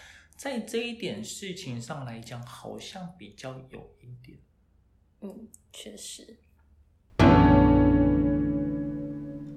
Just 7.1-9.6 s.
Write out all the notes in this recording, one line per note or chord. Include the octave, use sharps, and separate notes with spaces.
A#1 F#2 D3 E3 A3 B3 C#4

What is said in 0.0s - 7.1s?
在这一点事情上来讲，好像比较有一点。嗯，确实。